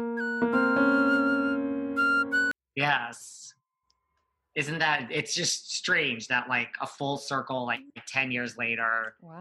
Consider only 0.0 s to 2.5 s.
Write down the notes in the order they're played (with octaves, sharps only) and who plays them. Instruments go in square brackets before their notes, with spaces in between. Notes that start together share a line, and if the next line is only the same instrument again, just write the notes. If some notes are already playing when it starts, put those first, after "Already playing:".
Already playing: [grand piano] A#3
[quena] G#6
F#6
[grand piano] A#3
[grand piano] C4 [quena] F6
[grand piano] C#4
[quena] F6
F#6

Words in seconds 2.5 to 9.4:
Yes. Isn't that? It's just strange that like a full circle, like ten years later, Wow.